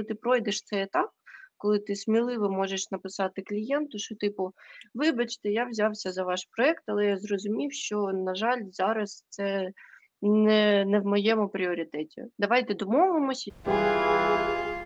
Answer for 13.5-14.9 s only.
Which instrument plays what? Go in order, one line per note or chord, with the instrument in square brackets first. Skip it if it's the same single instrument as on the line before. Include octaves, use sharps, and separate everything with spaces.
[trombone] E3 [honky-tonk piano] G3 G4 [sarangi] F4 [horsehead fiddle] G#4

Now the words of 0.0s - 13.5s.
ти пройдеш цей етап, коли ти сміливо можеш написати клієнту, що типу, вибачте, я взявся за ваш проект, але я зрозумів, що, на жаль, зараз це не, не в моєму пріоритеті. Давайте домовимося,